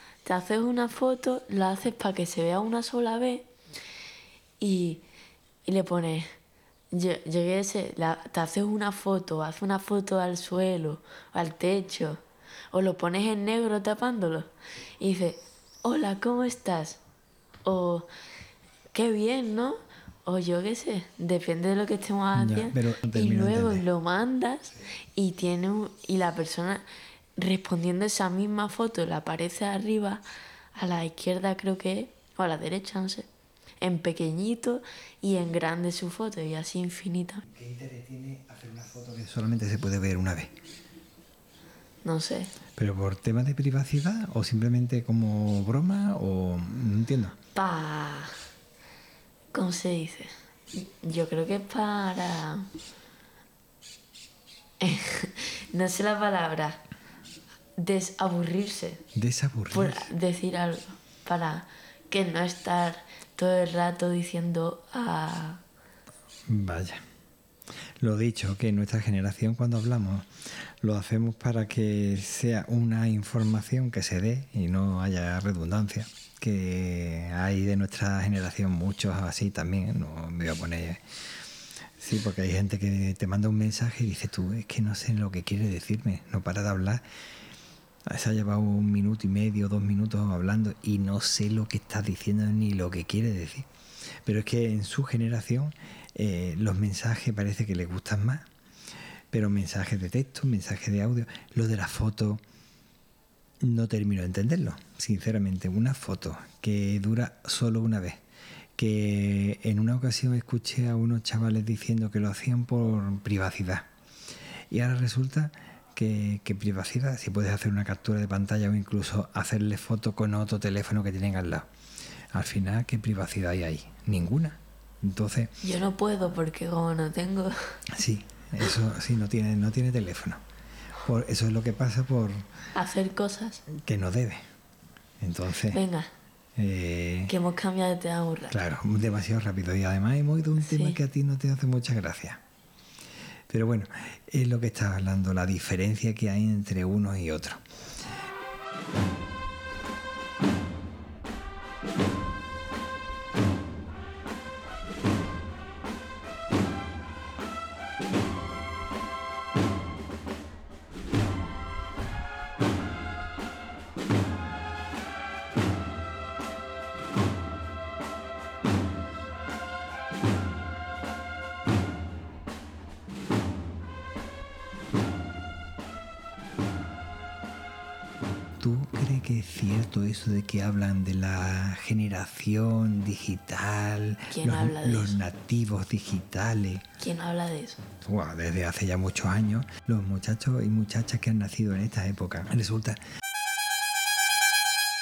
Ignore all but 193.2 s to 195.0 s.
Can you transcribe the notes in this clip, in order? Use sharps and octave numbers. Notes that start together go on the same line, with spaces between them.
G5
G#5
G5
G#5
G5
G#5
G5
G#5
G5
G#5
G5
G#5
G5
G#5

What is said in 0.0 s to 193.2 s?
te haces una foto, la haces para que se vea una sola vez y, le pones, yo, yo te haces una foto, haces una foto al suelo, al techo, o lo pones en negro tapándolo y dices, hola, ¿cómo estás? O qué bien, ¿no? O yo qué sé, depende de lo que estemos haciendo. y luego lo mandas y tiene y la persona respondiendo esa misma foto le aparece arriba, a la izquierda creo que es, o a la derecha, no sé, en pequeñito y en grande su foto y así infinita. ¿Qué interés tiene hacer una foto que solamente se puede ver una vez? No sé. ¿Pero por temas de privacidad o simplemente como broma o no entiendo? Pa ¿Cómo se dice? Yo creo que es para... no sé la palabra. desaburrirse por Desaburrirse. decir algo, para que no estar todo el rato diciendo ah, Vaya. Lo dicho, que nuestra generación cuando hablamos lo hacemos para que sea una información que se dé y no haya redundancia. Que hay de nuestra generación muchos así también, ¿eh? no me voy a poner... Sí, porque hay gente que te manda un mensaje y dice tú, es que no sé lo que quiere decirme, no para de hablar. Se ha llevado un minuto y medio, dos minutos hablando y no sé lo que está diciendo ni lo que quiere decir. Pero es que en su generación eh, los mensajes parece que les gustan más. Pero mensajes de texto, mensajes de audio, lo de la foto, no termino de entenderlo, sinceramente. Una foto que dura solo una vez. Que en una ocasión escuché a unos chavales diciendo que lo hacían por privacidad. Y ahora resulta que, que privacidad, si puedes hacer una captura de pantalla o incluso hacerle foto con otro teléfono que tienen al lado. Al final, ¿qué privacidad hay ahí? Ninguna. Entonces, yo no puedo porque como no tengo... sí, eso sí, no tiene, no tiene teléfono. Por, eso es lo que pasa por hacer cosas. que no debe. Entonces, Venga, eh, que hemos cambiado de tema rato. claro, demasiado rápido. Y además hemos ido a un Sí. tema que a ti no te hace mucha gracia. Pero bueno, es lo que estaba hablando, la diferencia que hay entre uno y otro. ¿Tú crees que es cierto eso de que hablan de la generación digital, ¿Quién los, habla de los eso? nativos digitales? ¿Quién habla de eso? Buah, desde hace ya muchos años, los muchachos y muchachas que han nacido en esta época, resulta